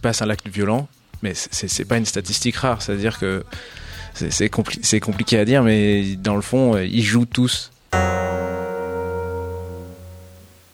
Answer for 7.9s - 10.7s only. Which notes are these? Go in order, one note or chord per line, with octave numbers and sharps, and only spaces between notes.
F2 F#3 A#4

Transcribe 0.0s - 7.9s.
passe un acte violent, mais c'est pas une statistique rare, c'est-à-dire que c'est compliqué à dire, mais dans le fond, euh, ils jouent tous.